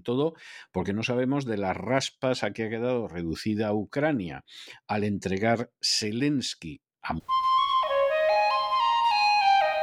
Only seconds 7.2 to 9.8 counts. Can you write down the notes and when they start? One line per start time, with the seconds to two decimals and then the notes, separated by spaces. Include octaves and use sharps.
7.29 C6
7.43 C6
7.58 C#6
7.68 C#6
7.73 C6
7.83 D#5
7.89 C#5
8.10 D#5
8.29 G#5
8.51 C6
8.71 C6
8.80 A#5
9.04 A#5
9.11 G#5
9.41 G5
9.61 D#5